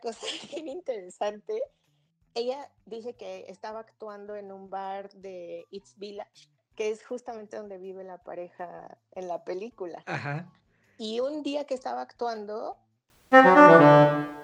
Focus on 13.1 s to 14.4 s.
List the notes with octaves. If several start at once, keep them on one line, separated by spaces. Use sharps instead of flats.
C4
F#3
D4
E3
D3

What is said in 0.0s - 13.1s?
cosa bien interesante, ella dice que estaba actuando en un bar de It's Village, que es justamente donde vive la pareja en la película. Y un día que estaba actuando,